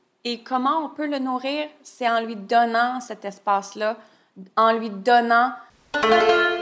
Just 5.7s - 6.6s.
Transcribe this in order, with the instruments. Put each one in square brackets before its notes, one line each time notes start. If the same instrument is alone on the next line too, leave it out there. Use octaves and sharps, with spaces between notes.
[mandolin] D4
A3
F4
A4
F4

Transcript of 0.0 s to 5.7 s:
et comment on peut le nourrir? C'est en lui donnant cet espace-là, en lui donnant